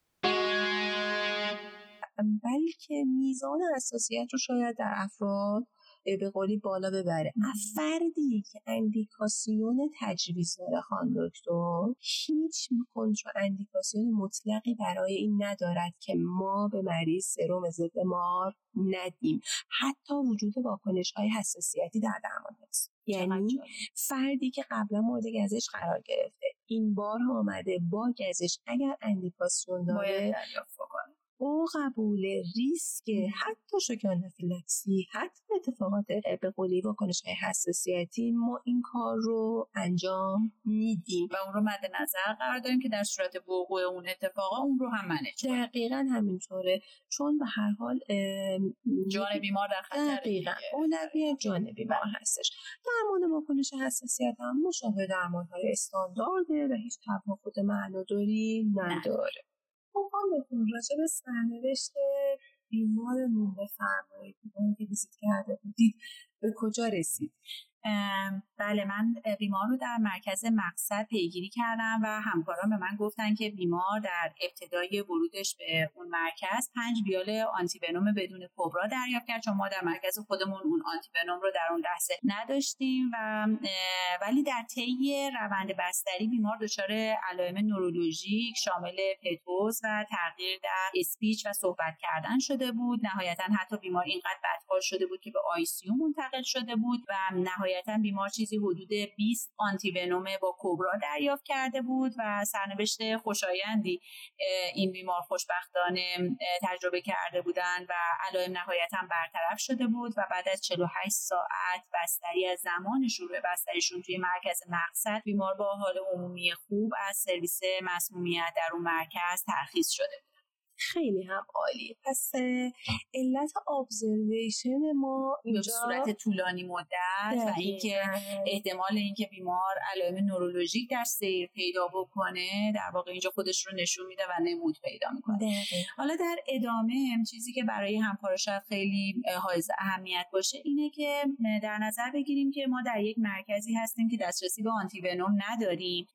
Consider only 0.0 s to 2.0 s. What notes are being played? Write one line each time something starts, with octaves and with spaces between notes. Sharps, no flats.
G#3 F#4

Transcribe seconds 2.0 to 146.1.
بلکه میزان حساسیت رو شاید در افراد به قولی بالا ببره. فردی که اندیکاسیون تجویز داره خان دکتر. هیچ کنتر اندیکاسیون مطلقی برای این ندارد که ما به مریض سرم ضد مار ندیم. حتی وجود واکنش های حساسیتی در درمان هست. یعنی فردی که قبلا مورد گزش قرار گرفته این بار آمده با گزش. اگر اندیکاسیون داره با قبول ریسک حتی شوک آنافیلاکسی حتی اتفاقات به قولی واکنش های حساسیتی ما این کار رو انجام میدیم. و اون رو مد نظر قرار داریم که در صورت وقوع اون اتفاقا اون رو هم منج دقیقا همینطوره. چون به هر حال جان بیمار در خطر دقیقا. اولویت جان بیمار هستش. درمان واکنش حساسیت هم مشابه درمان های استاندارده و هیچ تفاوت معناداری نداره. خواهم بهتون راجع به سرنوشت بیمارمون بفرمایید. که ویزیت کرده بودید به کجا رسید؟ بله من بیمار رو در مرکز مقصد پیگیری کردم و همکاران به من گفتن که بیمار در ابتدای ورودش به اون مرکز پنج بیال آنتیونوم بدون کبرا دریافت کرد. چون ما در مرکز خودمون اون آنتیونوم رو در اون لحظه نداشتیم و ولی در طی روند بستری بیمار دچار علائم نورولوژیک شامل پتوز و تغییر در اسپیچ و صحبت کردن شده بود. نهایتا حتی بیمار اینقدر بدحال شده بود که به آی منتقل شده بود و نهایتا نهایتا بیمار چیزی حدود 20 آنتی ونوم با کبرا دریافت کرده بود و سرنوشت خوشایندی این بیمار خوشبختانه تجربه کرده بودند و علائم نهایتا برطرف شده بود و بعد از 48 ساعت بستری از زمان شروع بستریشون توی مرکز مقصد بیمار با حال عمومی خوب از سرویس مسمومیت در اون مرکز ترخیص شده خیلی هم عالی. پس علت ابزرویشن ما اینجا به صورت طولانی مدت و اینکه احتمال اینکه بیمار علائم نورولوژیک در سیر پیدا بکنه در واقع اینجا خودش رو نشون میده و نمود پیدا می‌کنه. حالا در ادامه چیزی که برای همکارا شاید خیلی حائز اهمیت باشه اینه که در نظر بگیریم که ما در یک مرکزی هستیم که دسترسی به آنتی ونوم نداریم